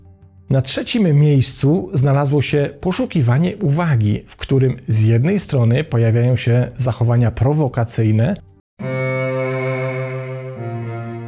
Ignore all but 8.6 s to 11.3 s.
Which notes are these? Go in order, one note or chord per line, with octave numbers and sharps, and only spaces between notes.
C3
A#2
A#2